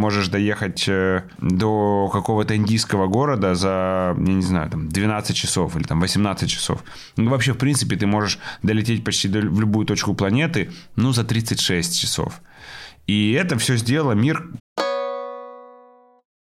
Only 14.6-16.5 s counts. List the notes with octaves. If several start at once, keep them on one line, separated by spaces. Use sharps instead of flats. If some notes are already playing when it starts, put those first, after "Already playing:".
B3 C#5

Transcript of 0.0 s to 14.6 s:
можешь доехать э, до какого-то индийского города за, я не знаю, там 12 12 часов или там 18 часов. Ну, вообще, в принципе, ты можешь долететь почти до, в любую точку планеты, ну, за 36 часов. И это все сделало мир